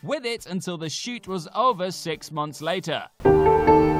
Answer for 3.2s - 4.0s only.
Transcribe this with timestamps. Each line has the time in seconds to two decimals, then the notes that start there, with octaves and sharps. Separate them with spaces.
3.25 D#2 G4
3.46 A4
3.67 D#3 A4